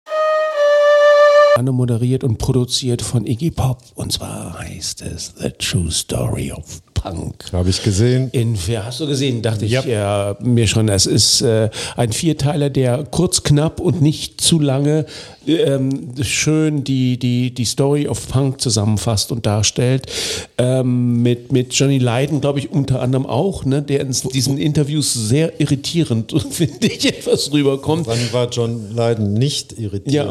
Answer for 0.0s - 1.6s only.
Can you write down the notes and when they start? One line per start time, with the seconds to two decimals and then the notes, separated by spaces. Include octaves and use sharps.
0.09 D#5
0.55 D5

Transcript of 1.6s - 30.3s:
anderem moderiert und produziert von Iggy Pop. Und zwar heißt es The True Story of Punk. Habe ich gesehen. In, hast du gesehen, dachte Ja. ich ja, mir schon. Es ist äh, ein Vierteiler, der kurz, knapp und nicht zu lange ähm, schön die, die, die Story of Punk zusammenfasst und darstellt. Ähm, mit, mit Johnny Lydon, glaube ich, unter anderem auch, ne, der in diesen Interviews sehr irritierend, finde ich, etwas rüberkommt. Wann war John Lydon nicht irritiert? Ja,